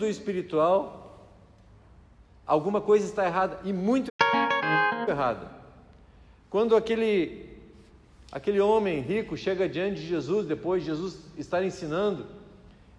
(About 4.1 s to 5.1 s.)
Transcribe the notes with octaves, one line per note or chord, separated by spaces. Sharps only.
A#4 C#5
A#3 C#4
C#5
D#3 G#4 C5
A#3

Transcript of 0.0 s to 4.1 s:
do espiritual, alguma coisa está errada e muito